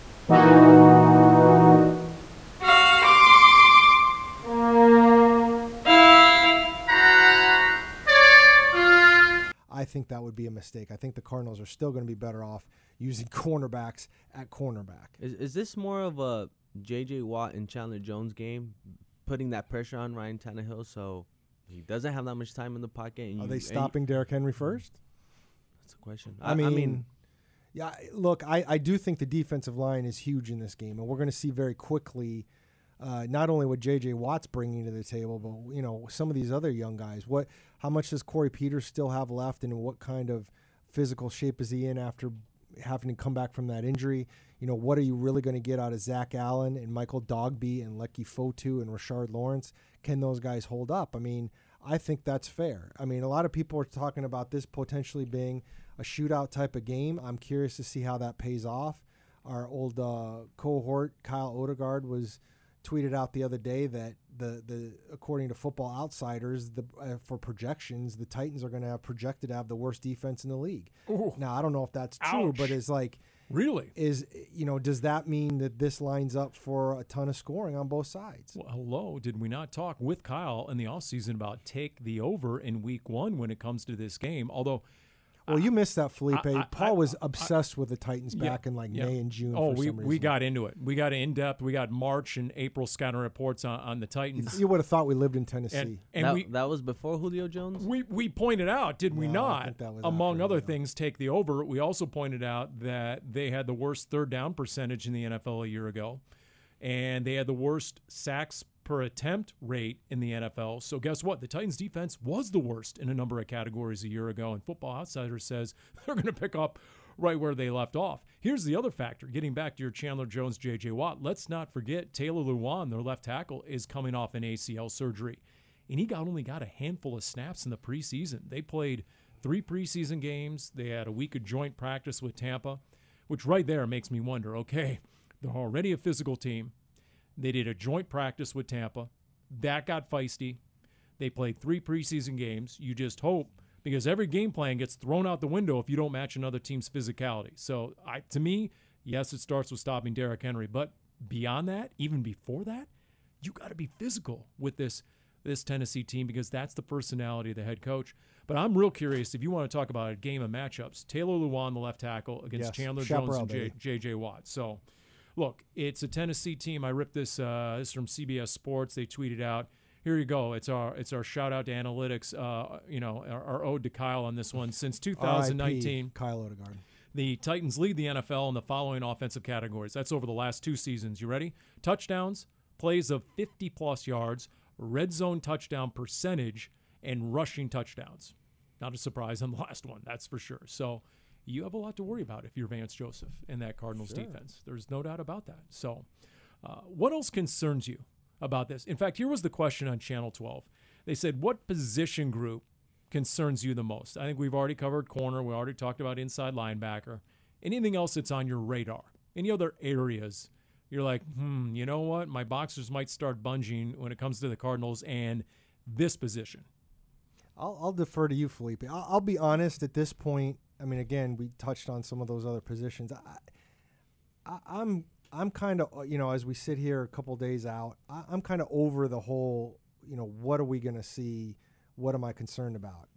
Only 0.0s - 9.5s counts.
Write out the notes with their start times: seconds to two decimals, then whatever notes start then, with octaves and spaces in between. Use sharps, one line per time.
0.28 A#2 E3 D#4 F#4
2.62 F#4 F5
3.05 C6 D6
4.47 A#3
5.86 E4 F5
6.89 E4 F#4 C5 F#5 A#5 B5
8.08 C#5 D5
8.74 F4